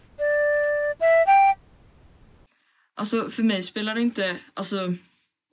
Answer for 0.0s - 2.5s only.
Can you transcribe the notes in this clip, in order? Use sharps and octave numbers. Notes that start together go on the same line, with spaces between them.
D5
E5
G5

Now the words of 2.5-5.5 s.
Alltså för mig spelar det inte alltså,